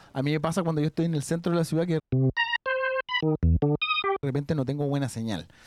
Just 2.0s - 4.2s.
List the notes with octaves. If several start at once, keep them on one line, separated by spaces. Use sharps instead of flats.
C3
A#5
C5
B5
D#3
E2
D3
D#6
G4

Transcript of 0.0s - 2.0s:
a mí me pasa cuando yo estoy en el centro de la ciudad que de